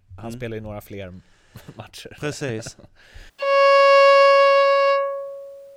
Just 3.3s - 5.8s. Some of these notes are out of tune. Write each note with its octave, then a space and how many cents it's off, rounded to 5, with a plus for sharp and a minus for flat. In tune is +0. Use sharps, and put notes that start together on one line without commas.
C#5 +0